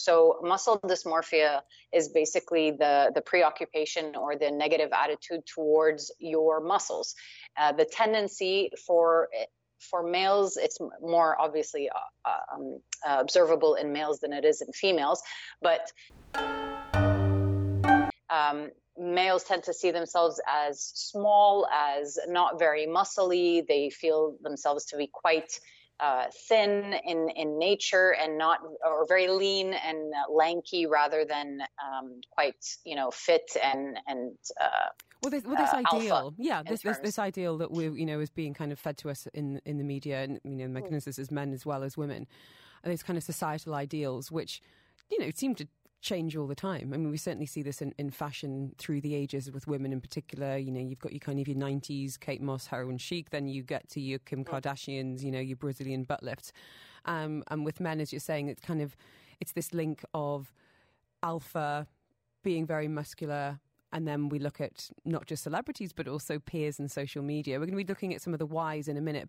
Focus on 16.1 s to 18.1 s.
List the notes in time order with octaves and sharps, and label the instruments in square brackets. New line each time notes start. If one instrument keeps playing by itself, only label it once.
[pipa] C#4 A4
[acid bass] G2 [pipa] D4 D#5
[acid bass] D4 [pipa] F#4 G5